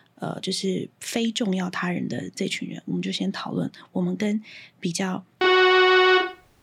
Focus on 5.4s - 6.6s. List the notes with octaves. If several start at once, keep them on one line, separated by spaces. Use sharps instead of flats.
F#4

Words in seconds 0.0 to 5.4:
呃，就是非重要他人的这群人，我们就先讨论我们跟比较